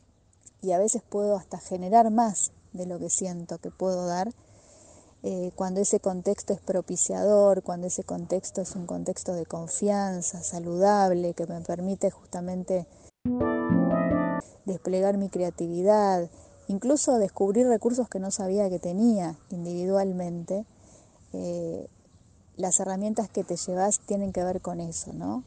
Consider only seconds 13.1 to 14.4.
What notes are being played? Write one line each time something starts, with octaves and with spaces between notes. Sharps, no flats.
B3
E4 A4 D5
F3 A3 C4 C#4
D#5 E5
D4 D5 D#5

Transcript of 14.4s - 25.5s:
desplegar mi creatividad, incluso descubrir recursos que no sabía que tenía individualmente. Eh, las herramientas que te llevas tienen que ver con eso, ¿no?